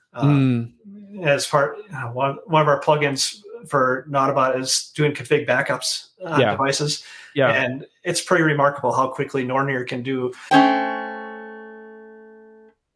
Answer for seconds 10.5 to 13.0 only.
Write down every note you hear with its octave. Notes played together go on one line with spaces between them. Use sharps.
A3 C#4 C5 G5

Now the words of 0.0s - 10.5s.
Mm as far uh, one one of our plugins for Nautobot is doing config backups on yeah. devices. Yeah. And it's pretty remarkable how quickly Nornir can do